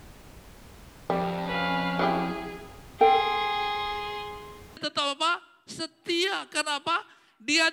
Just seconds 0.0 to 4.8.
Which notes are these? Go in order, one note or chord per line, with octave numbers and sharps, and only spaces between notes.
F2 G3
C#4 B4 F5
F#3 E4 G4 G#4
G#4 A4 G5 C6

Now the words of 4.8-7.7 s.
tetap apa? Setia. Kenapa? Dia